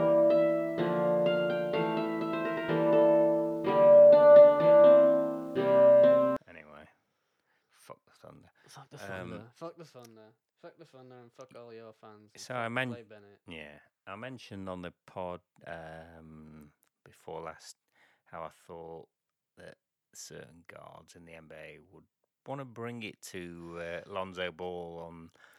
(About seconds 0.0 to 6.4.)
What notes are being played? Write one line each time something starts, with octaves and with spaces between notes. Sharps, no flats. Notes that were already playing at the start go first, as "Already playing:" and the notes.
Already playing: E3 G3 A#3 A#4
E5
D3 F3 A#3
F5
G5
E3 A3 F5
E5
E5
C5
A#4
A#4
E3 G3 A#3 A4
A4
D3 G3 A#3
D4
D4
E3 A#3 D4
C4
C3 G3 A#3
C4